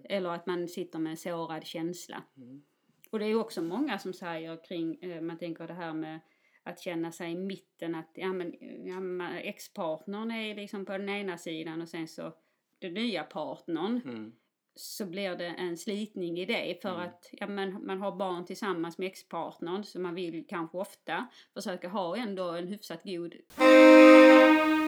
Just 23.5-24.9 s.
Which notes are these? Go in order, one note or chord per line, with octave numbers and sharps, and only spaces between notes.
C4 D#4